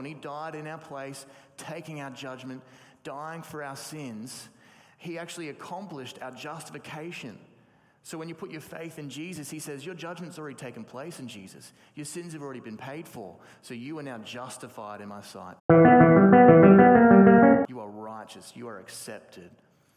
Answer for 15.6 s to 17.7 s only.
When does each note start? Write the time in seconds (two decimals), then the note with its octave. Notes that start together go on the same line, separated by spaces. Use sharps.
15.69 E3
15.85 B3
16.00 E3
16.16 G3
16.33 B3
16.48 E3
16.63 G3
16.79 B3
16.95 A#3
17.11 G3
17.27 A#3
17.43 C#4